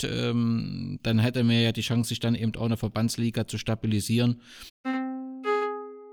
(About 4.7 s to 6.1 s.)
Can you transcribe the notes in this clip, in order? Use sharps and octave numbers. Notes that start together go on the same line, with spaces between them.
C4
G#4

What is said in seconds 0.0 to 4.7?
ähm, dann hätte man ja die Chance, sich dann eben auch eine Verbandsliga zu stabilisieren.